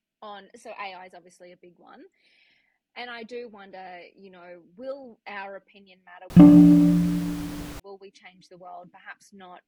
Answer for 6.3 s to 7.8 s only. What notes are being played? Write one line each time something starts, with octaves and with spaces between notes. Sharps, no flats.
F3 D4